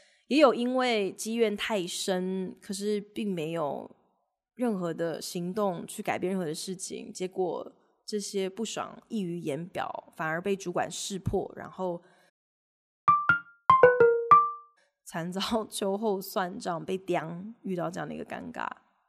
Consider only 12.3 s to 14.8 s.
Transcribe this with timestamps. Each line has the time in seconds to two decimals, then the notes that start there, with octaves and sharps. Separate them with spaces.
13.08 D6
13.29 F6
13.70 C6
13.83 B4
14.00 A#4
14.31 D6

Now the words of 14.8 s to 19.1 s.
惨遭秋后算账，被刁，遇到这样的一个尴尬。